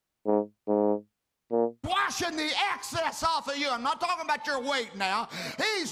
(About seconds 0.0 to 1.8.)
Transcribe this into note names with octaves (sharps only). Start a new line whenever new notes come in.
G#2
G#2
A#2